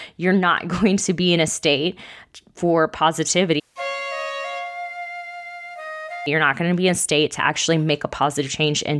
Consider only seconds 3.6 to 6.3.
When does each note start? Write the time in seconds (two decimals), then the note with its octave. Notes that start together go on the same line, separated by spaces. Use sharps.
3.78 C#5 F5
4.12 D#5
4.44 F5
5.77 D#5
6.10 F5